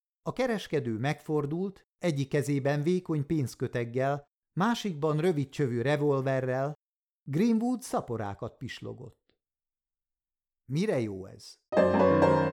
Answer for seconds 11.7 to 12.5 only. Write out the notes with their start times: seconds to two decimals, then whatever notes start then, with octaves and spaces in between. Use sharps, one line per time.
11.72 D#5
11.77 F#2 C5 D5
11.94 F#2
11.99 B4 C#5
12.11 D#3
12.22 A#4 C5
12.27 D#3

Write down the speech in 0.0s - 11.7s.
A kereskedő megfordult, egyik kezében vékony pénzköteggel, másikban rövid csövű revolverrel, Greenwood szaporákat pislogott. Mire jó ez?